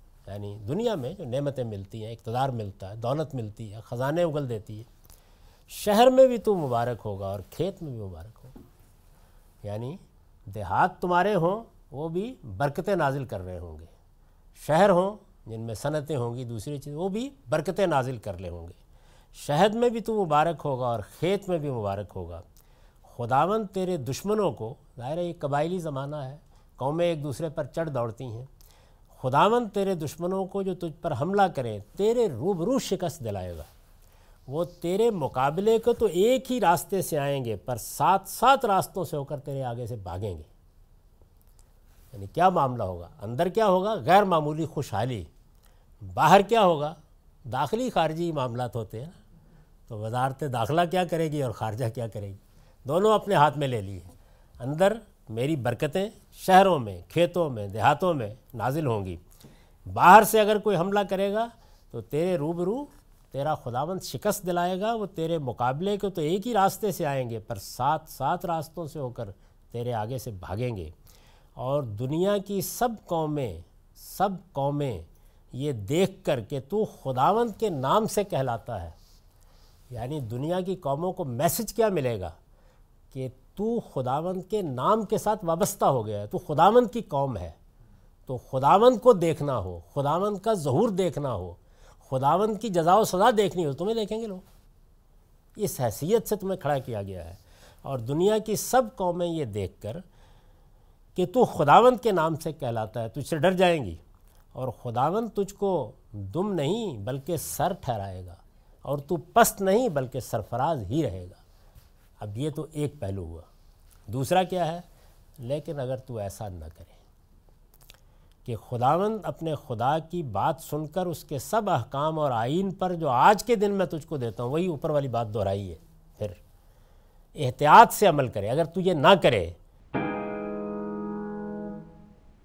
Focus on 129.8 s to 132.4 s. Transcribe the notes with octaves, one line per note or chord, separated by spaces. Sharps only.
E3 G#3 D#4 F5 G5 G#5